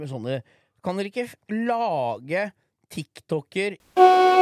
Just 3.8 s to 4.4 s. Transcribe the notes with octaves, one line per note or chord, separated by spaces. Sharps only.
F#4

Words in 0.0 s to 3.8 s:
med sånne Kan dere ikke lage TikToker,